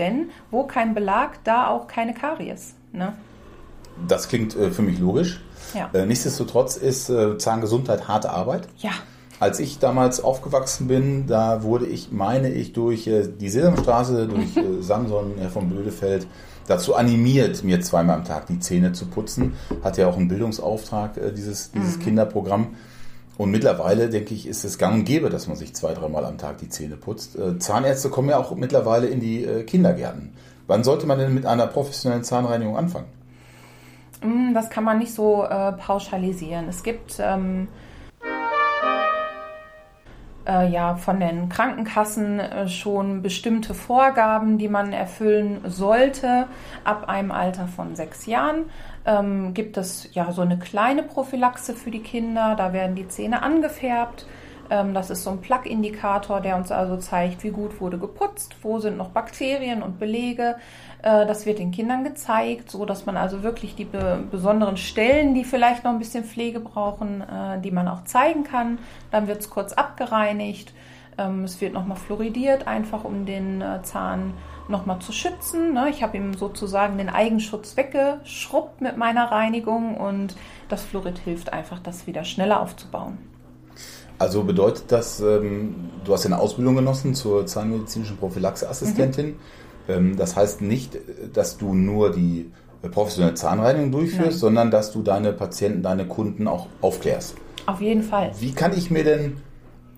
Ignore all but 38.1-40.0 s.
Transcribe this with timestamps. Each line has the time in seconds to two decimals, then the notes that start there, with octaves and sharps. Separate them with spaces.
38.23 C4 D#4 G4 A#4
38.52 D5
38.80 A3 C4 G4 D#5